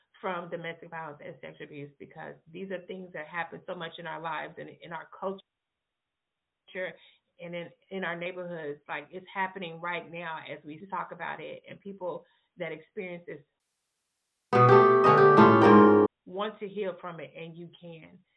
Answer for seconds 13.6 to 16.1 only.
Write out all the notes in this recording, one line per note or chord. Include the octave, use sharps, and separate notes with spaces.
B2 B3
A3 G4
D3 C#4 B4 D#5
G4
A2 A3 C#4 F4
G#2 F4 A#4 G5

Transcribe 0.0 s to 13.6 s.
from domestic violence and sexual abuse because these are things that happen so much in our lives and in our culture and in, in our neighborhoods. Like it's happening right now as we talk about it and people that experience this